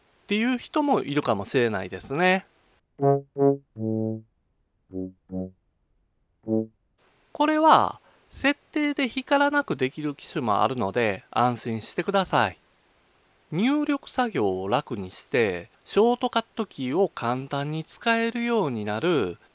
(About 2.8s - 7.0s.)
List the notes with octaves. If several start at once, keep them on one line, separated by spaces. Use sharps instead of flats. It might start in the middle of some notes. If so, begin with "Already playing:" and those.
C#3
C#3
A2
F#2
F#2
A2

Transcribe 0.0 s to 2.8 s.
っていう人もいるかもしれないですね。